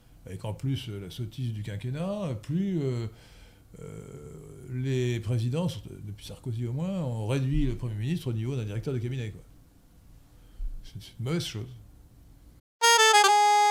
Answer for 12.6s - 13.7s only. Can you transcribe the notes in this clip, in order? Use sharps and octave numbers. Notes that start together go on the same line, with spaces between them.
A#4
A4
G#4
G4
G#4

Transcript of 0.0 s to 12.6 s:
avec en plus euh, la sottise du quinquennat, plus les présidents, depuis Sarkozy au moins, ont réduit le Premier ministre au niveau d'un directeur de cabinet. C'est une mauvaise chose.